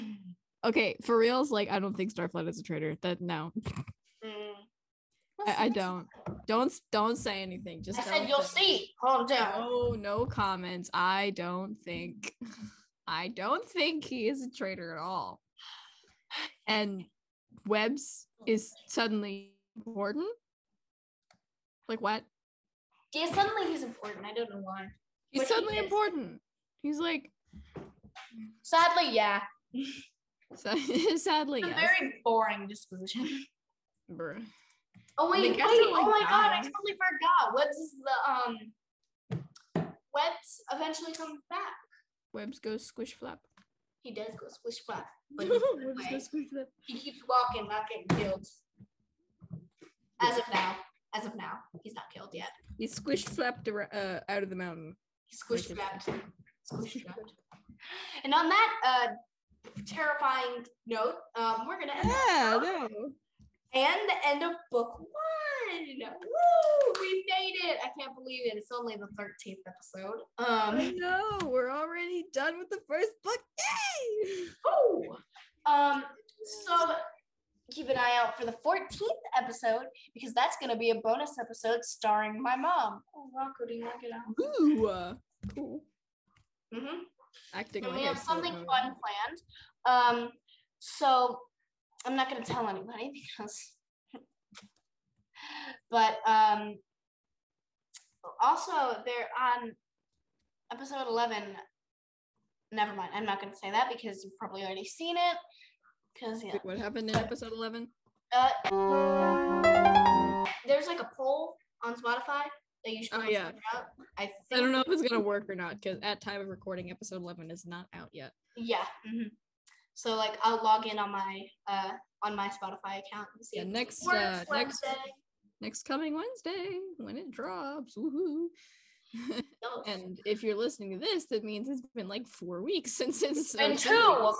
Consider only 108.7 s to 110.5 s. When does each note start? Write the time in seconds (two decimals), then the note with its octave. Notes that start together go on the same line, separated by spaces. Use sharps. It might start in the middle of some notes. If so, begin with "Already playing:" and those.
Already playing: G3
108.89 C#4
109.19 F4
109.48 G3
109.64 E5
109.75 G3 F5
109.85 G5
109.95 G#5
110.06 F2 A#5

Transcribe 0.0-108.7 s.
Okay, for reals, like I don't think Starflight is a traitor. That no. Mm. I, I, don't. Don't don't say anything. Just I said you'll see. Calm down. Oh, no comments. I don't think I don't think he is a traitor at all. And Webs is suddenly important. Like what? Yeah, suddenly he's important. I don't know why. He's but suddenly he important. He's like Sadly, yeah. sadly, a yes. very boring disposition. Bruh. Oh wait, wait! oh my god, I totally forgot. Webs is the um Webs eventually comes back. Webs goes squish flap. He does go squish flap. But Webs goes squish flap. He keeps walking, not getting killed. As of now. As of now. He's not killed yet. He's squish flapped uh, out of the mountain. He's squish flapped. Squish flapped. And on that uh terrifying note, um, we're gonna end yeah, no. And the end of book one. Woo! We made it. I can't believe it. It's only the 13th episode. Um I know. We're already done with the first book. Yay! Oh. Um, so keep an eye out for the 14th episode because that's gonna be a bonus episode starring my mom. Oh Rocco, do you want to get out? Ooh, uh, cool. Mm-hmm. Acting. And we have something fun planned. Um, so I'm not going to tell anybody because, but um, also they're on episode 11. Never mind. I'm not going to say that because you've probably already seen it. Because yeah. What happened in episode 11? Uh,